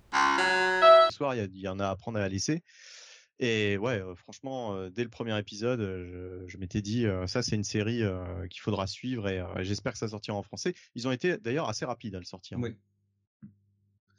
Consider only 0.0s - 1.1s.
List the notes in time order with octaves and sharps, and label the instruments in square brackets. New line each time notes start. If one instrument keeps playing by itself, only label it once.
[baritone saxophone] C#2
F#3
[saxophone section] E5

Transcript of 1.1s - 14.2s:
soir, il y, en a à apprendre à la laisser. Et ouais, euh, franchement, euh, dès le premier épisode, je, m'étais dit ça c'est une série qu'il faudra suivre et j'espère que ça sortira en français. Ils ont été d'ailleurs assez rapides à le sortir.